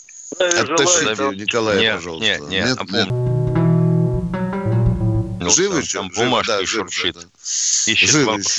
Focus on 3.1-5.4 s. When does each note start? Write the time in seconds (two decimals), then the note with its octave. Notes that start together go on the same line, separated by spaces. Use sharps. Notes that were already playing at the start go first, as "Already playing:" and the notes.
Already playing: B2
3.26 D#3
3.47 D#3
3.55 E3
4.13 F3
4.33 F#3
4.53 G3
4.65 A2
4.72 A#2 F#3
4.86 F#3
5.00 A2
5.14 F#3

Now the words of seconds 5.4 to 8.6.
Нет, жив еще? Там бумажка да, шуршит. Да. Ищет жив вопрос.